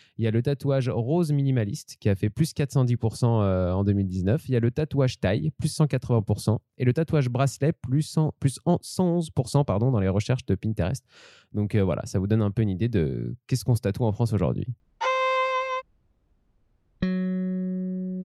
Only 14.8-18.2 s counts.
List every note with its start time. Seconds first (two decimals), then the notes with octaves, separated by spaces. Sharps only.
15.01 C5
17.02 F#3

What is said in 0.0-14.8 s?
Il y a le tatouage rose minimaliste qui a fait plus 410% euh, en 2019. Il y a le tatouage taille, plus 180%, et le tatouage bracelet, plus, 100, plus 111% pardon, dans les recherches de Pinterest. Donc euh, voilà, ça vous donne un peu une idée de qu'est-ce qu'on se tatoue en France aujourd'hui.